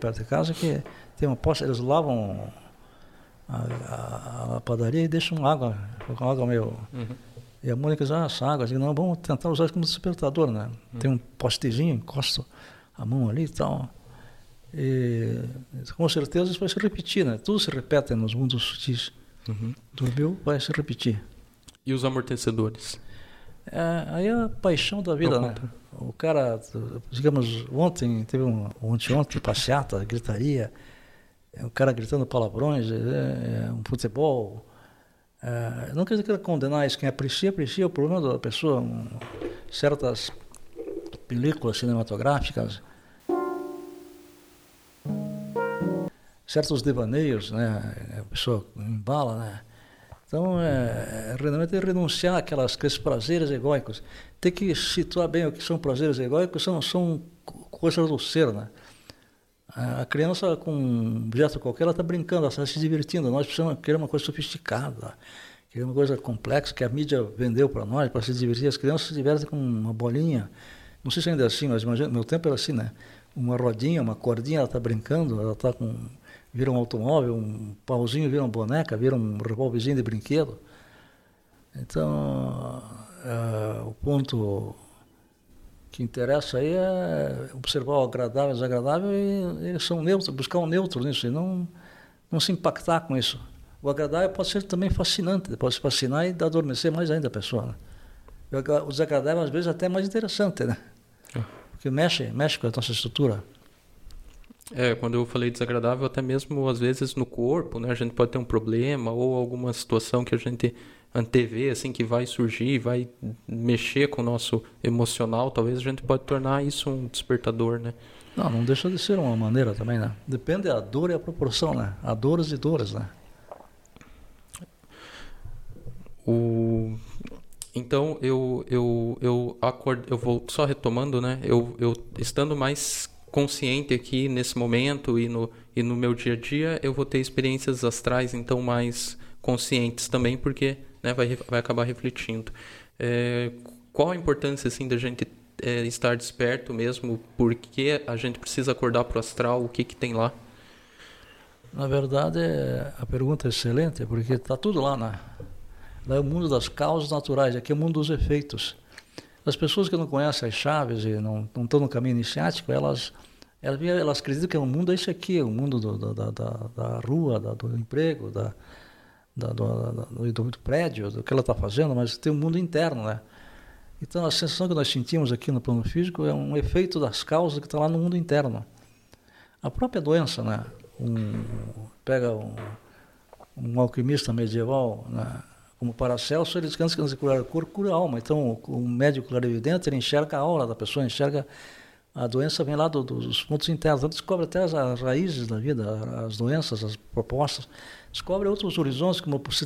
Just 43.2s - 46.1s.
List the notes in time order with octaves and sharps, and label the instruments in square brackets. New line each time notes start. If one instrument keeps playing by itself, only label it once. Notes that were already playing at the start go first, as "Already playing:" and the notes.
[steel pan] D4 F4 F#4
D3 G#3
A#4 C5
E3 F#3 D4